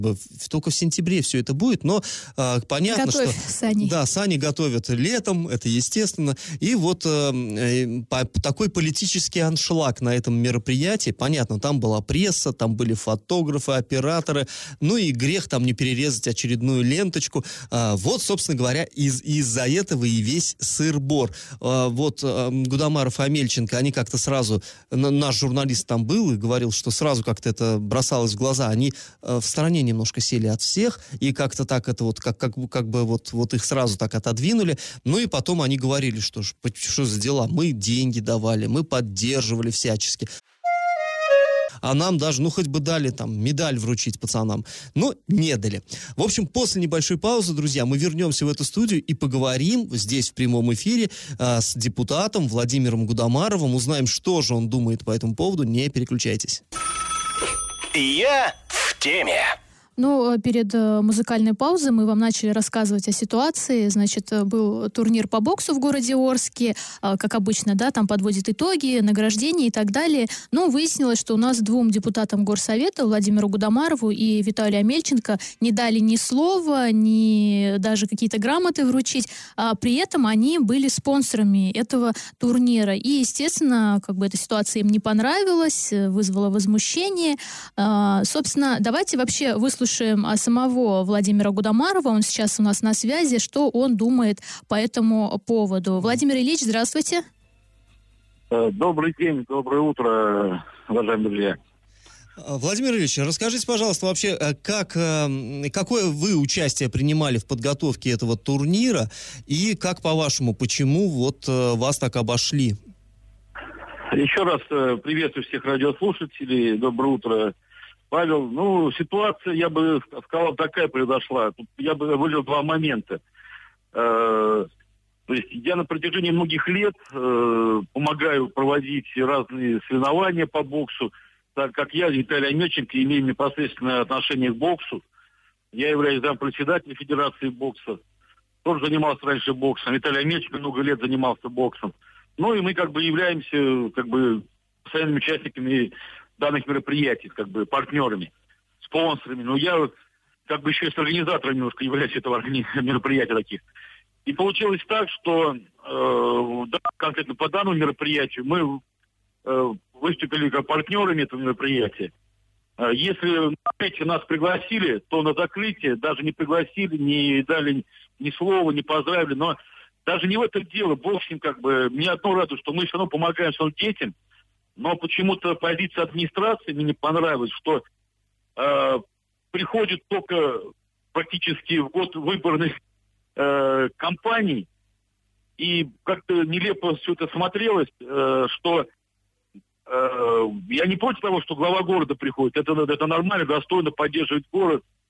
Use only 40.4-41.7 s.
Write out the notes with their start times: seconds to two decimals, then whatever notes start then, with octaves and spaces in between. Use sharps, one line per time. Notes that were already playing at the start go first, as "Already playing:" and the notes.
40.64 F5
40.96 D#5
41.29 C#5
41.45 D#5